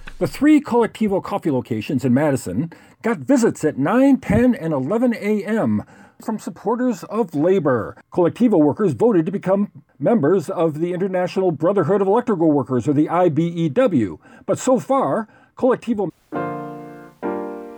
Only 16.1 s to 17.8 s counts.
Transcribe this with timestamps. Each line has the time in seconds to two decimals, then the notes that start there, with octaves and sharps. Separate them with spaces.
16.32 D3 F3 A#3 F4 C5
17.23 G3 A#3 D4 F4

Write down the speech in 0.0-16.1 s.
the three Colectivo coffee locations in Madison got visits at 9, 10, and 11 a.m. from supporters of labor. Colectivo workers voted to become members of the International Brotherhood of Electrical Workers, or the IBEW. But so far, Colectivo